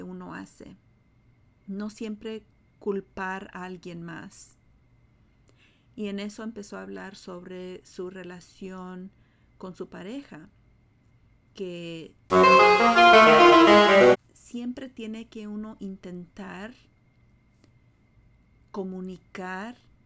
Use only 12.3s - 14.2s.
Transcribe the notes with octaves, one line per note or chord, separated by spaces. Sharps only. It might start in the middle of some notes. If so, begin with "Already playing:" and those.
F#2
C5
G#4
A#3
F4
A3
D#3
F4
E4
G#3
G3
B2